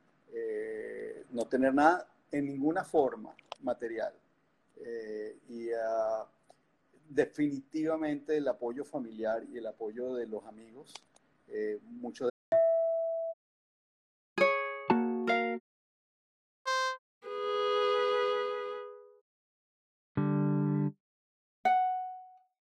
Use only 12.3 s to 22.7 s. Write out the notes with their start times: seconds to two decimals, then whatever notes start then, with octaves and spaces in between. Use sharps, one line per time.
12.52 E5
14.38 G#4 C#5
14.90 A#3 F#4 A5
15.27 A#4 F5
16.66 C5
17.27 G#4 B4
20.17 D3 G3
21.65 F#5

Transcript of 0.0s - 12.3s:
eh, no tener nada en ninguna forma material. y uh, definitivamente el apoyo familiar y el apoyo de los amigos, eh, muchos